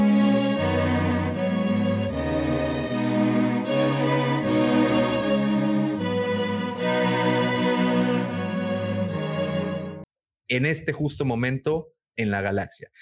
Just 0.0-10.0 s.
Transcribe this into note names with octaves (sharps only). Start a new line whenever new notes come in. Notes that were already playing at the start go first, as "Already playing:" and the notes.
Already playing: B2 G#3 C#4 C#5
F#2 D#3 B3 D#4
G#2 F#3 B3 C#5
D#2 C#3 B3 D#4 D#5
B2 G#3 B3 D#4
C#3 B3 D#4 C#5
B4
C#2 B2 B3 D#4 C#5
C#3 G#3 D#4
G#2 F#3 B3 B4
B2 F#3 B3 D#4 B4
B2 F#3 B3 D#4
G#2 F#3 B3 C#5
F#2 D#3 G#3 C#5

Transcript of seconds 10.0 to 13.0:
en este justo momento en la galaxia.